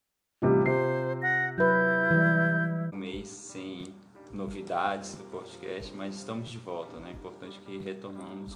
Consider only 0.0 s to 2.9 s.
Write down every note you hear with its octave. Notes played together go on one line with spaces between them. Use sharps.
A1 C3 G3 F4
C3 C5 C7
F#5 A#6
F#3 E4 B4 G6
E3 G3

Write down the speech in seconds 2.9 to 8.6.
mês sem novidades do podcast, mas estamos de volta, né? Importante que retornamos